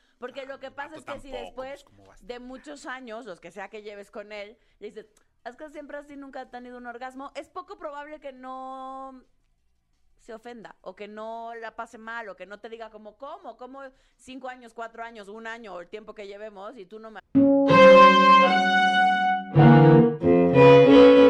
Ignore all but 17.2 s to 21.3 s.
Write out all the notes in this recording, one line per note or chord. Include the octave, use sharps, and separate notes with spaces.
C#4
F#3 G3 C5
F#5
D3 E3 A#3 F#5
F2
C#3 B4
C#4 A4 B4